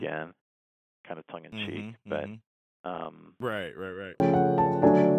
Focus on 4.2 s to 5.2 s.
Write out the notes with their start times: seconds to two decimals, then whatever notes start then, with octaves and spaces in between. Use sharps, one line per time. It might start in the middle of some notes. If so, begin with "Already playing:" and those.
Already playing: C#3 F3 A3 C#4 G5
4.34 F#5
4.58 A5
4.82 D3 F#3 A3 D4 G#5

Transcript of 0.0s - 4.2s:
again kind of tongue in cheek mm-hmm. but mm-hmm. Um, right, right, right.